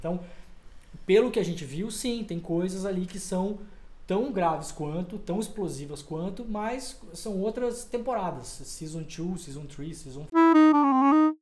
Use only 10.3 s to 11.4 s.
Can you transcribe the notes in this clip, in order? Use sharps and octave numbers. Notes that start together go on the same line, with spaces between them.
E4
D#4
D4
C#4
C4
C#4
D#4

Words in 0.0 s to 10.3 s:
Então, pelo que a gente viu, sim, tem coisas ali que são tão graves quanto, tão explosivas quanto, mas são outras temporadas, Season 2, Season 3, Season